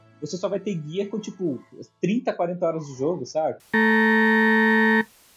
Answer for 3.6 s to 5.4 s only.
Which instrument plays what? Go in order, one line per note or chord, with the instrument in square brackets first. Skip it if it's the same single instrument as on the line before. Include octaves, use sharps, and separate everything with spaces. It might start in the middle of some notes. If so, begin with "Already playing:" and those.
[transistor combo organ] A3 A#5